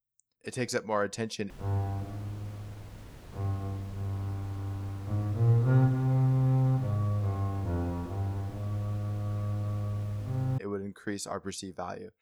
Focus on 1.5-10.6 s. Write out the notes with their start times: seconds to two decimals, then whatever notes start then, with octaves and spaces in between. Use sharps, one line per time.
1.60 G2
2.04 G#2
3.33 G2
3.92 G2
5.06 G#2
5.35 A#2
5.64 C3
5.92 C3
6.80 G#2
7.22 G2
7.66 F2
8.08 G2
8.52 G#2
10.24 C3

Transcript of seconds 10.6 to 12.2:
It would increase our perceived value.